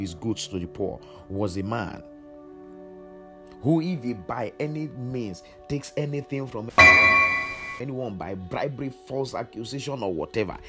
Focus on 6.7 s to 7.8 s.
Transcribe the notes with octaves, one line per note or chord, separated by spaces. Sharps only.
C#6 B6 D7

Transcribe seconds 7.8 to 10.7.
anyone by bribery, false accusation, or whatever,